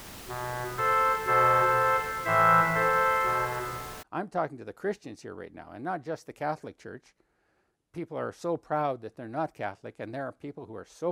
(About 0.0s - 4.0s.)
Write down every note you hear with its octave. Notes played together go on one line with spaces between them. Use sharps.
B2
A4 C5
B2 A4 C5
A2 E3 C5 E5
A4 C5
B2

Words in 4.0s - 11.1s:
I'm talking to the Christians here right now, and not just the Catholic Church. People are so proud that they're not Catholic, and there are people who are so